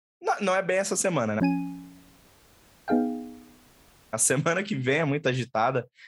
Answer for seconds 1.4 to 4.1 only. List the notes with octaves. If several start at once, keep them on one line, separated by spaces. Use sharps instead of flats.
F3 C#4 G#5 D#7
B3 D#4 G#4 F5 G5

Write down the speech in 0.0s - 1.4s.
Não, não é bem essa semana, né?